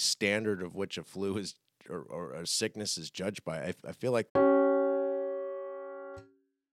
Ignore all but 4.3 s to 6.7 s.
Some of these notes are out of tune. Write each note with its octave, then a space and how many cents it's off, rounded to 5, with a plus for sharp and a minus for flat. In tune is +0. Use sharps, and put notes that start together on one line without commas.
C#4 +0 G4 -25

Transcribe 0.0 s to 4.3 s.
standard of which a flu is or, or sickness is judged by. I, I feel like